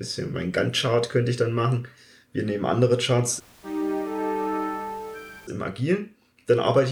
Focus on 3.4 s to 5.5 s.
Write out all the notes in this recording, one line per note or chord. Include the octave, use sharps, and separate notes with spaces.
G3 D#4 G4
A4
G6 D7